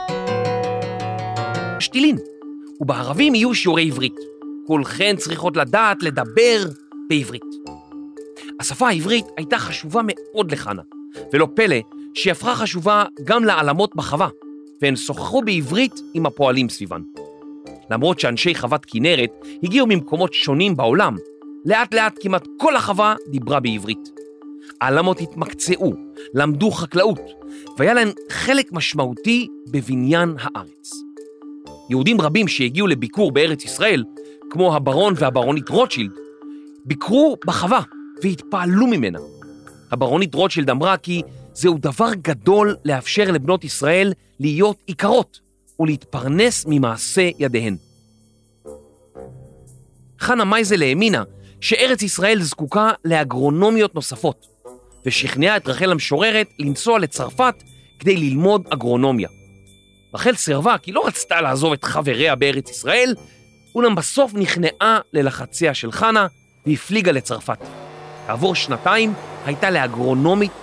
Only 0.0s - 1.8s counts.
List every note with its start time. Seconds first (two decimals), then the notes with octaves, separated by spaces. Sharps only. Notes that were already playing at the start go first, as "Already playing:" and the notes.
Already playing: F#4
0.08 F#3 B4
0.27 A2 C5
0.45 F#3 B4
0.63 A2
0.82 F#3
1.00 A2
1.18 F#3
1.36 A#2 A#4
1.54 F3 A#4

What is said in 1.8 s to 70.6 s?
שתילין, ובערבים יהיו שיעורי עברית. כולכן צריכות לדעת לדבר בעברית. השפה העברית הייתה חשובה מאוד לחנה, ולא פלא שהיא הפכה חשובה גם לעלמות בחווה, והן שוחחו בעברית עם הפועלים סביבן. למרות שאנשי חוות כנרת הגיעו ממקומות שונים בעולם, לאט לאט כמעט כל החווה דיברה בעברית. העלמות התמקצעו, למדו חקלאות, והיה להן חלק משמעותי בבניין הארץ. יהודים רבים שהגיעו לביקור בארץ ישראל, כמו הברון והברונית רוטשילד, ביקרו בחווה והתפעלו ממנה. הברונית רוטשילד אמרה כי זהו דבר גדול לאפשר לבנות ישראל להיות עיקרות ולהתפרנס ממעשה ידיהן. חנה מייזל האמינה שארץ ישראל זקוקה לאגרונומיות נוספות, ושכנעה את רחל המשוררת לנסוע לצרפת כדי ללמוד אגרונומיה. רחל סירבה כי לא רצתה לעזוב את חבריה בארץ ישראל, אולם בסוף נכנעה ללחציה של חנה, והפליגה לצרפת. כעבור שנתיים הייתה לאגרונומית